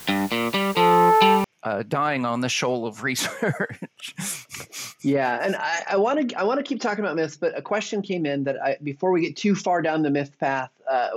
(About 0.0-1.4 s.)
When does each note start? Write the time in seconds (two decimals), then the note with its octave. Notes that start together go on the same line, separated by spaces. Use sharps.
0.09 G2
0.32 A#2
0.54 G3
0.77 F3 A4
1.22 G3